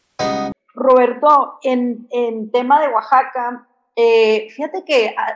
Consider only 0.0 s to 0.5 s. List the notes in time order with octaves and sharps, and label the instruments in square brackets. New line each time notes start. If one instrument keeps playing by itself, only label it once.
[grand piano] C#2 C#3 G3 [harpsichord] B3 D#4